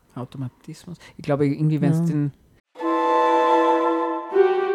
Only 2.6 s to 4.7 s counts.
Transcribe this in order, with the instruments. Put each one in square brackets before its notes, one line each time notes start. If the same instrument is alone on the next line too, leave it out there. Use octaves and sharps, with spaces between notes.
[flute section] E4 D#5 C6 [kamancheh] B4 A5
[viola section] F#4 G4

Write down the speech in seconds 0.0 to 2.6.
Automatismus. Ich glaube, irgendwie, wenn es Ja. den.